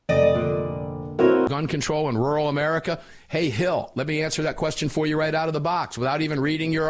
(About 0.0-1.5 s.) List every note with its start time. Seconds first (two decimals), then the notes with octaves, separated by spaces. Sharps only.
0.09 F1 D5 D#5
0.35 A#2 D3
1.19 C4 E4 F#4 A#4 C#5 D#5